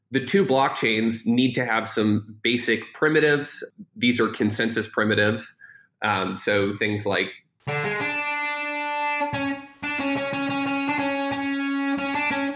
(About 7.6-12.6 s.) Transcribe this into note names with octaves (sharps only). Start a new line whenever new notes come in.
D3
G#3
D4
C#4
D4
C#4
C#4
C#4
C#4
C#4
D4
C#4
C#4
C#4
D4
C#4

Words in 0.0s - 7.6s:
The two blockchains need to have some basic primitives. These are consensus primitives. Um, so things like